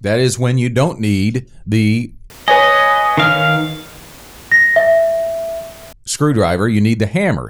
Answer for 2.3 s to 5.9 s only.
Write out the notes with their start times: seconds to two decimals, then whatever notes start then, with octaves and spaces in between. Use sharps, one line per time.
2.48 B4 C#5 D#5 G#5
3.17 D#3 F5 F6
4.52 A#6
4.76 E5